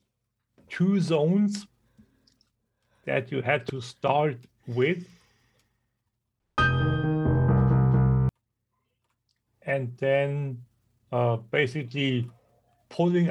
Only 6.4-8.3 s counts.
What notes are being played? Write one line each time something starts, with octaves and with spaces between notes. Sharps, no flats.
F1 D#6 G6
D#3
D#3
F1
C2
C2
C2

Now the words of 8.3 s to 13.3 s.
and then uh, basically pulling